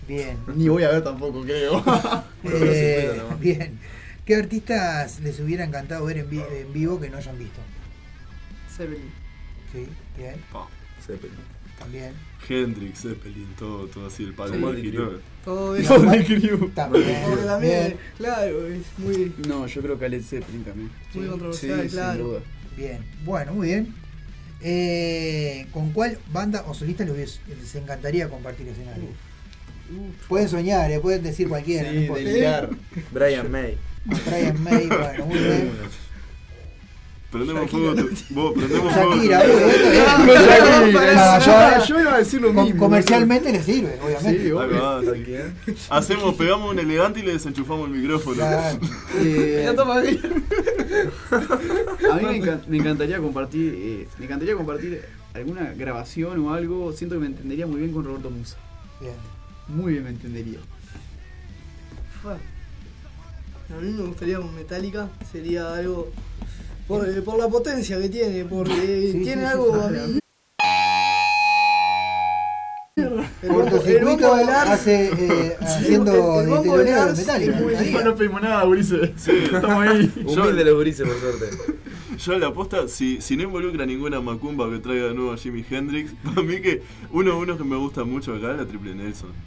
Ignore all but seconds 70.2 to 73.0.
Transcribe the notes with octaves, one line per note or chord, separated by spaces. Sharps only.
F#5 G#5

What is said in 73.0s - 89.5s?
El bombo, el Cortocircuito bombo de Lars. hace, eh, haciendo el bombo de Lars. No pedimos nada, Ulises. Sí. Estamos ahí. Humilde los gurises, por suerte. Yo la aposta, si, si no involucra ninguna macumba que traiga de nuevo a Jimi Hendrix, para mí que uno, uno que me gusta mucho acá es la Triple Nelson.